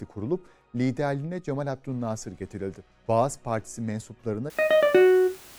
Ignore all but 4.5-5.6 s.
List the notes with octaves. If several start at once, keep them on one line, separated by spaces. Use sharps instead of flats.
D#5
D#5
D5
F#4